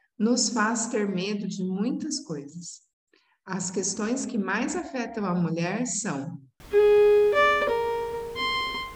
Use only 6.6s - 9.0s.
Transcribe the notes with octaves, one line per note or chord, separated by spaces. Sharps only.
G#4
D5
A#4
C6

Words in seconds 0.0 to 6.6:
nos faz ter medo de muitas coisas. As questões que mais afetam a mulher são